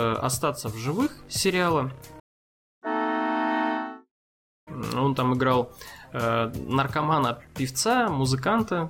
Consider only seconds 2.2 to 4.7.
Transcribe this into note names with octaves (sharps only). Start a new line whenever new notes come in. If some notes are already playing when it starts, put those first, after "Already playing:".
A3 A#3 C4 D#4 F#4 A4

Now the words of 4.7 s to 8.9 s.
Он там играл э, наркомана, певца, музыканта.